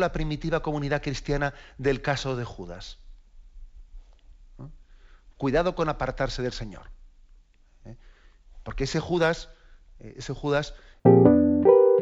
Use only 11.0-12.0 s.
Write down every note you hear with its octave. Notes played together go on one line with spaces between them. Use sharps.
A#2 F3 A#3 C4 G4 G#4
F2 B3 D4
G4 A#4 B4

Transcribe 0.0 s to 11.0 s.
la primitiva comunidad cristiana del caso de Judas. ¿eh? Cuidado con apartarse del Señor. Porque ese Judas, eh, ese Judas,